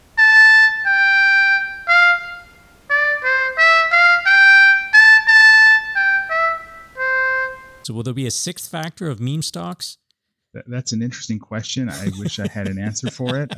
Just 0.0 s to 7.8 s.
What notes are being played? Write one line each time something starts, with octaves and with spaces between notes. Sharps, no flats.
A5
G5
F5
D5
C5
E5
F5
G5
A5
A5
G5
E5
C5